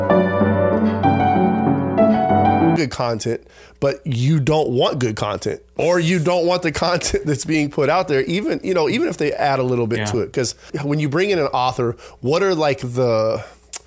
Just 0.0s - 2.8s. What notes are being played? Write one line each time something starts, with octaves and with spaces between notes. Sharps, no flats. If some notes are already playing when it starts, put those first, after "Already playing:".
Already playing: G2 B4 C#5
F#3 D5
G2
A3
C#3 G5
F#5
F#3 F#5
C#3
A3 E5
F#5
G2 F#5
G5
E3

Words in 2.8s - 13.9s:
good content, but you don't want good content, or you don't want the content that's being put out there, even you know even if they add a little bit yeah. to it, because when you bring in an author, what are like the